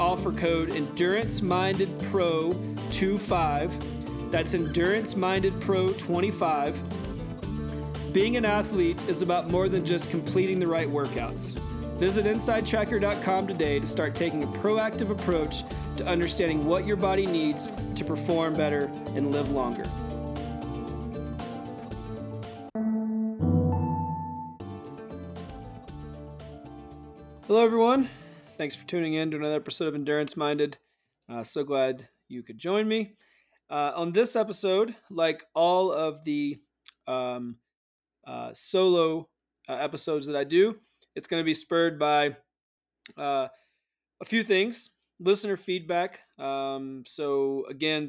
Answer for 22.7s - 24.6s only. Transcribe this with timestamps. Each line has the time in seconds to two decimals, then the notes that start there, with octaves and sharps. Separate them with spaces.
22.75 A3
23.39 F#2 D#3 E3 B3
23.72 A5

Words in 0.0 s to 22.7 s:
offer code Endurance Minded Pro 25. That's Endurance Minded Pro 25. Being an athlete is about more than just completing the right workouts. Visit InsideTracker.com today to start taking a proactive approach to understanding what your body needs to perform better and live longer.